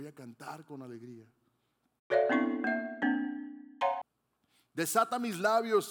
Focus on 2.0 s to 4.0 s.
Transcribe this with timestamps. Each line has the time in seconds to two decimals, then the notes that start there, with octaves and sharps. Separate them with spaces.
2.10 F#4 A4 C#5 D5 E5 F5
2.29 B3 C4 D4 E4 C#6
2.64 A#3 E5
3.02 A#3 C4 D4
3.81 C#5 F5 F#5 G#5 A#5 C6